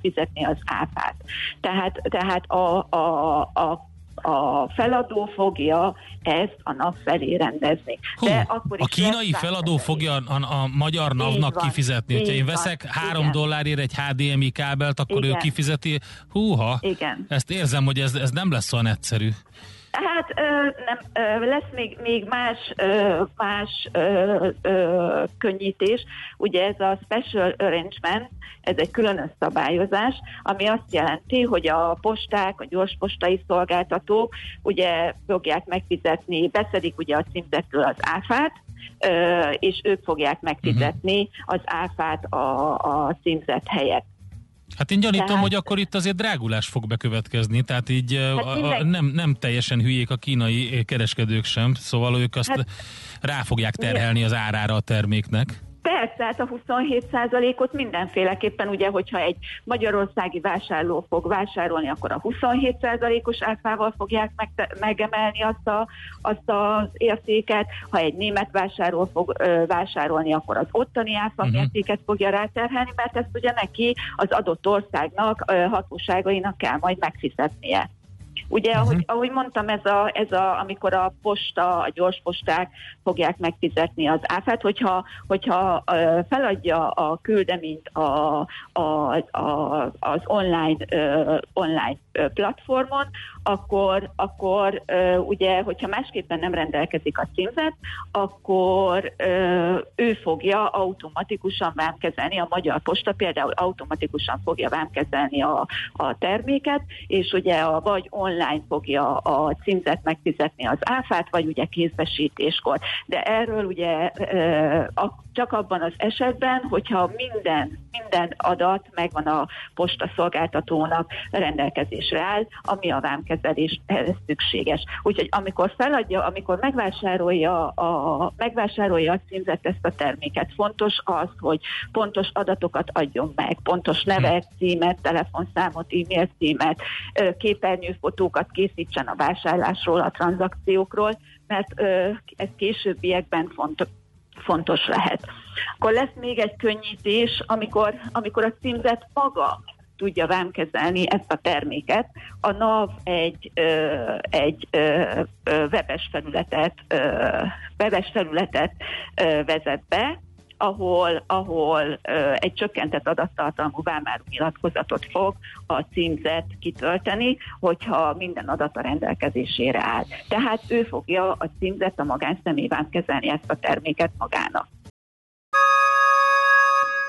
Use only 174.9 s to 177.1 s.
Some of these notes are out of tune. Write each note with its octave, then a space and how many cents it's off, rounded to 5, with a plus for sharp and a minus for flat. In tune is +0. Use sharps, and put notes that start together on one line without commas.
C#5 +0 D#6 +0